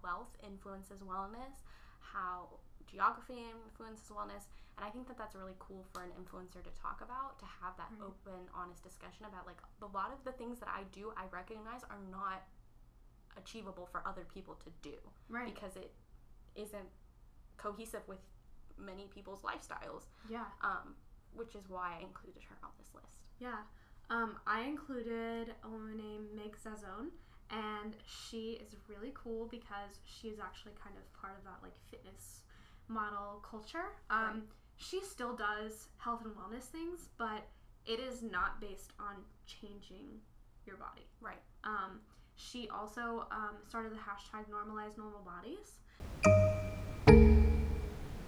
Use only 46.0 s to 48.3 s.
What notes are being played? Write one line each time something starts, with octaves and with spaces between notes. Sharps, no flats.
G2 D#5 D7
G#1 D2 A3 G#4 A#4 D7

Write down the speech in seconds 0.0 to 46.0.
wealth influences wellness, how geography influences wellness, and I think that that's really cool for an influencer to talk about to have that Right. open, honest discussion about like a lot of the things that I do, I recognize are not achievable for other people to do Right. because it isn't cohesive with many people's lifestyles, yeah. um, which is why I included her on this list. Yeah. Um, I included a woman named Meg Zazone, and she is really cool because she is actually kind of part of that like fitness model culture. Um, Right. She still does health and wellness things, but it is not based on changing your body. Right. Um, she also um, started the hashtag normalize normal bodies,